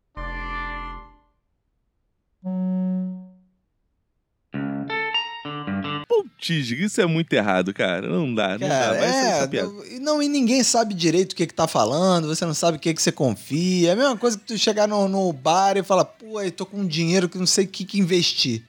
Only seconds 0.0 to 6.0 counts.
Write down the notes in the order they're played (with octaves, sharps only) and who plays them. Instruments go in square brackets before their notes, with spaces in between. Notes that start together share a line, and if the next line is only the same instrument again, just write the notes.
[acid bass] F1 [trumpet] D4 [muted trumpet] D5 [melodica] C6
[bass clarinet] F#3
[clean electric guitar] C#2
A4
A#5
D3
G2
D3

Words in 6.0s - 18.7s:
Putz, isso é muito errado, cara. Não dá, não Cara, dá. Vai ser é, essa piada. e não, e ninguém sabe direito o que que tá falando, você não sabe o que que você confia. É a mesma coisa que tu chegar no, no bar e falar, pô, eu tô com um dinheiro que não sei o que que investir.